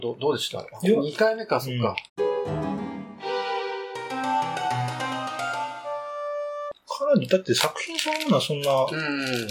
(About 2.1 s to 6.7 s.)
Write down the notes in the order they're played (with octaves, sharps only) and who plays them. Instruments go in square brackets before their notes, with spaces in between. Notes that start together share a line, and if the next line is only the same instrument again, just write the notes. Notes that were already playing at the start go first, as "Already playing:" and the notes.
[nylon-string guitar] G4 G#4 B4 C#5
D#2 D3 D#3 E5
E3 G3 C#4
A#3
[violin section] G4 A#4 B4
[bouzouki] A#4
C4
D4
E3
F#5
B2
D#4
C4
D#5
D#4
F5
D4
[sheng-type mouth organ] D5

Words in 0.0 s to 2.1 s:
どどうでした？や ?2 回目か、そっか。